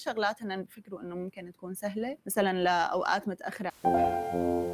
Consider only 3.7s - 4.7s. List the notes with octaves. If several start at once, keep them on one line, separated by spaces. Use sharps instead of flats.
F2 G5
F5
G5
F2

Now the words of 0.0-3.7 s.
شغلات هن بفكروا إنه ممكن تكون سهلة مثلا لأوقات متأخرة